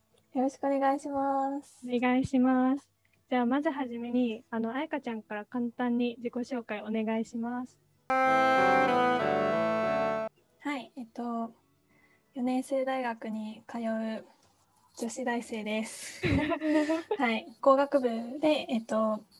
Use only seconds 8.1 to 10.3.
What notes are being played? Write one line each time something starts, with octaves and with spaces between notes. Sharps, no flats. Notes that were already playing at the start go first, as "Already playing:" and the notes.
Already playing: C4
A2 E3
G2 D3 F#3
A2 E3 B3
G2 D3 F#3 A3
A2 E3
F#2 D3 F#3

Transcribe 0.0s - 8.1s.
よろしくお願いします。お願いします。じゃあ、まずはじめに、あの、あやかちゃんから簡単に自己紹介お願いします。